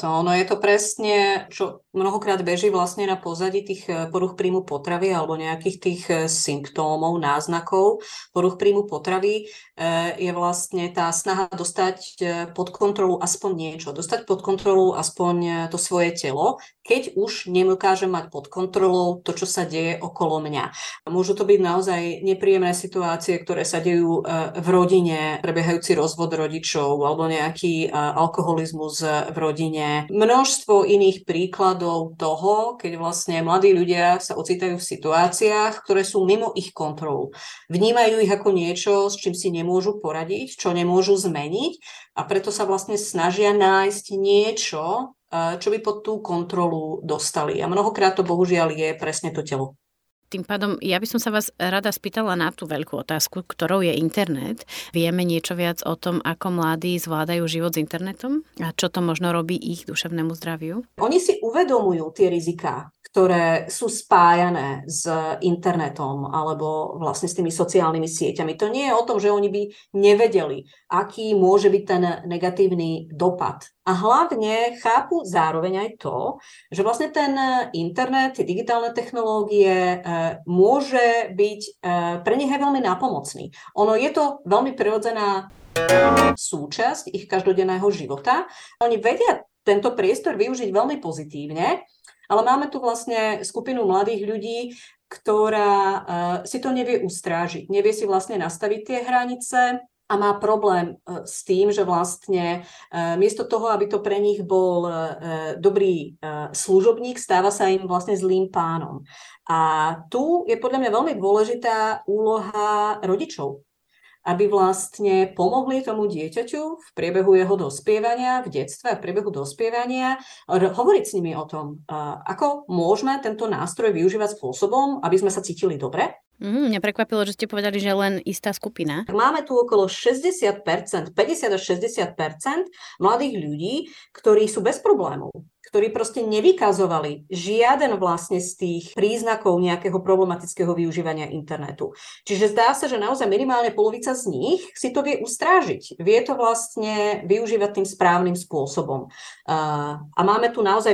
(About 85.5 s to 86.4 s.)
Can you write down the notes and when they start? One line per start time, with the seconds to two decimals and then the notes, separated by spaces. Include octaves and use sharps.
85.76 E3
85.89 B2 F#3 F4 G#4 G#5
86.02 F2 A#3 C#4
86.17 D#4 D5 A#5